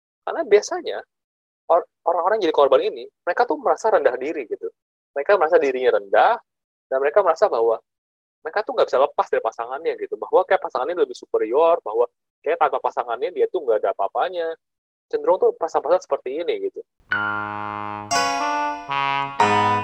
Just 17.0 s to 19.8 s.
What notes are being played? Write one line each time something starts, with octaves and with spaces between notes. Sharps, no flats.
G#2 F6 F#6
C#4 B4 F5
D4
C#3
G#2 B3 B4 G5 A#5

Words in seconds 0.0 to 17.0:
karena biasanya orang-orang jadi korban ini mereka tuh merasa rendah diri gitu. Mereka merasa dirinya rendah dan mereka merasa bahwa mereka tuh nggak bisa lepas dari pasangannya gitu. Bahwa kayak pasangannya lebih superior bahwa kayak tanpa pasangannya dia tuh nggak ada apa-apanya. Cenderung tuh pasang-pasang seperti ini gitu.